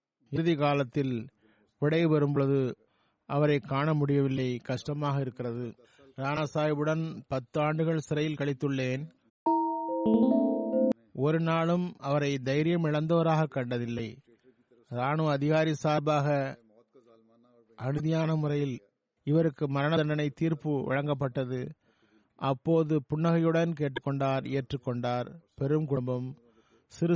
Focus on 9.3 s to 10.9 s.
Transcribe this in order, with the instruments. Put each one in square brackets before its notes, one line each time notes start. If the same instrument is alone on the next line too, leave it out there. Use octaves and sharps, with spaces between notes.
[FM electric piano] E4 [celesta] A#5
[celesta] C5
[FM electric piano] A3
A#3
C4
[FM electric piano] D4 [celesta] E5
[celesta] C5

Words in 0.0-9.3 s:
இறுதி காலத்தில் விடை பொழுது அவரை காண முடியவில்லை. கஷ்டமாக இருக்கிறது. ராணா சாஹிபுடன் பத்து ஆண்டுகள் சிறையில் கழித்துள்ளேன்.